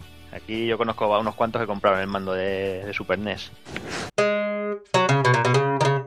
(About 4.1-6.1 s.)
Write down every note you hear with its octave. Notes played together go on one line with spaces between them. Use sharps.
G#3
F#3
C#3
B2
A#2
B2
C#3
D#3
C#3